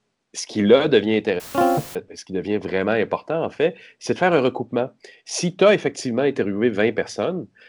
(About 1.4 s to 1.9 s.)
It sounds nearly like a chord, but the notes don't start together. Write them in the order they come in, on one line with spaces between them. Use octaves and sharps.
C#4 F4 C4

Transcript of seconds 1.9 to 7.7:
ce qui devient vraiment important, en fait, c'est de faire un recoupement. Si tu as effectivement interviewé 20 personnes,